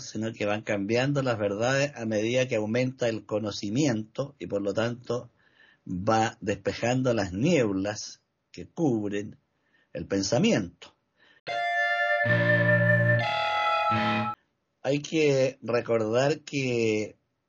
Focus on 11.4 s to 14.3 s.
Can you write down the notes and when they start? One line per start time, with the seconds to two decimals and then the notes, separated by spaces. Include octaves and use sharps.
11.49 D5 F5
12.25 A#2 F3
13.21 E5 F5 G#5 E6
13.91 A2 D#5